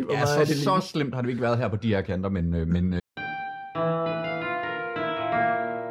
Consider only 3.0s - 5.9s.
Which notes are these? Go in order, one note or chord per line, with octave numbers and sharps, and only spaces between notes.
G5
E3
B4
F5
F4
A#4
E4
A#2
A#3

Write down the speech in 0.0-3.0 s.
Hvor Ja, meget er det så, lige? så slemt har det ikke været her på de her kanter, men, øh, men øh,